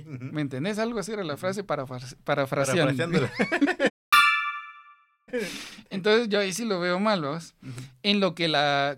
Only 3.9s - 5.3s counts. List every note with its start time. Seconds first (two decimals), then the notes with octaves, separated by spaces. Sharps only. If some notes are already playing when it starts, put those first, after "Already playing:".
4.13 D6 E6 F6 A6